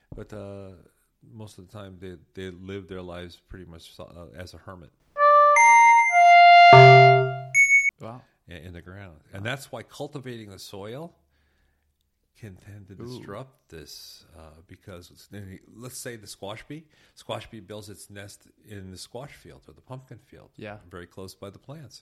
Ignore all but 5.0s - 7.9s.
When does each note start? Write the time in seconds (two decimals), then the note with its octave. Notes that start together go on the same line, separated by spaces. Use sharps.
5.18 D5
5.56 A#5 C7
6.12 F5
6.73 C3
7.55 C#7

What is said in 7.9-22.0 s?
Wow. in, in the ground, and that's why cultivating the soil can tend to disrupt this uh, because let's say the squash bee, squash bee builds its nest in the squash field or the pumpkin field, Yeah. very close by the plants.